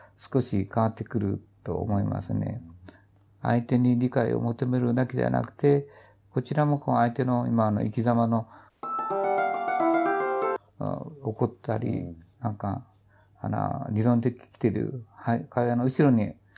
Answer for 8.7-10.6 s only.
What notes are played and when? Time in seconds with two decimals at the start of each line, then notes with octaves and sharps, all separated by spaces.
8.83 E6
8.99 A5
9.10 G3
9.24 F#5
9.38 F5
9.54 D6
9.68 F#5
9.80 E4
9.94 F5
10.05 G4
10.20 C5
10.42 A4